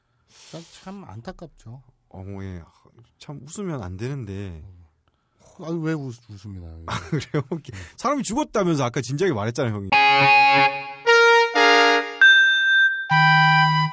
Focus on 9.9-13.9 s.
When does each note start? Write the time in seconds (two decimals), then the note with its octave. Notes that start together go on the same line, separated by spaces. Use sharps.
9.93 C#4 G#4
11.06 A#4
11.54 D4 G#4 A#4 F5
12.21 G6
13.11 D#3 G5 B5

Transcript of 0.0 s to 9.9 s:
참- 참 안타깝죠. 어, 예. 참 웃으면 안 되는데. 아니 왜 웃, 웃음이 나요? 그래요? 사람이 죽었다면서 아까 진지하게 말했잖아요, 형이.